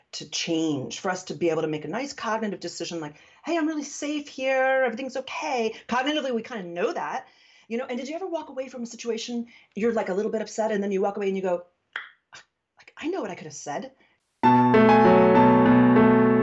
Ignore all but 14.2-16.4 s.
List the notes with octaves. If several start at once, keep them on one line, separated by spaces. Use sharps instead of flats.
B2 A5
A3
G#5
F#3
B2 A5
B2
A3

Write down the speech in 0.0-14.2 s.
to change for us to be able to make a nice cognitive decision like, hey, I'm really safe here, everything's okay. Cognitively, we kind of know that, you know. And did you ever walk away from a situation, you're like a little bit upset, and then you walk away and you go, like, I know what I could have said.